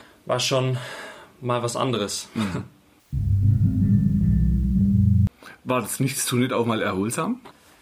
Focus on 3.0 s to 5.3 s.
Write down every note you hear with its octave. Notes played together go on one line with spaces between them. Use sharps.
G1 C#2
G1 G#2 C3
G1 F3 G#3 C4
F#1 A2 D3 G3
D1 B1 E3 G3
F#2 A#2 F3 G3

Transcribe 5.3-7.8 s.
War das Nichtstun nicht auch mal erholsam?